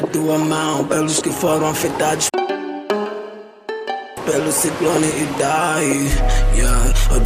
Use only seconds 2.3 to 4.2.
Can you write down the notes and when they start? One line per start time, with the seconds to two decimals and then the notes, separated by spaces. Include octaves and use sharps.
2.34 F#4 G5
2.49 G3 D4 G4
2.90 G#3
3.06 A3
3.69 A4
3.87 D5 G5